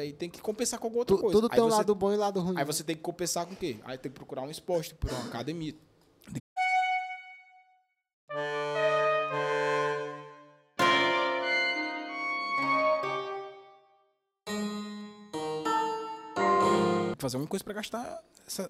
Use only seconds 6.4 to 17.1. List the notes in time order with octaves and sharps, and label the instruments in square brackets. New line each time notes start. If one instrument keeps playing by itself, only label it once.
[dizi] F#5
[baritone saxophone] D3 [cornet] D5
[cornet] D#5
[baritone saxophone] D3 [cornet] C5
[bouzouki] C#4 C5 E5 [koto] F4 A#4 [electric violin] D5
[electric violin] F#6 C7
D#4
C#6
[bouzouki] C#4 D#4
G4
[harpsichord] G#3 D#5
D#3
[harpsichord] D#4 [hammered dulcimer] A4
[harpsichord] G2 [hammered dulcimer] F4 A#5 C6
[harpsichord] G#2 D#3 F3